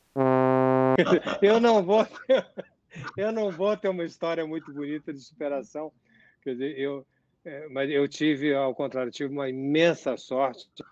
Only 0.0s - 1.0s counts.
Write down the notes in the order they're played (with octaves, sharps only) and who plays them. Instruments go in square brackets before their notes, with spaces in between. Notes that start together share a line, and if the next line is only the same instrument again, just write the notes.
[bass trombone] C3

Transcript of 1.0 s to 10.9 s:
eu não vou eu não vou ter uma história muito bonita de superação. Quer dizer, eu, é, mas eu tive, ao contrário, tive uma imensa sorte